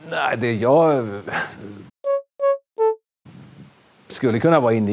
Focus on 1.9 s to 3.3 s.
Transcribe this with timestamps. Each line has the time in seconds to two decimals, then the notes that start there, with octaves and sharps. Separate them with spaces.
2.05 C#5
2.41 C#5
2.79 A4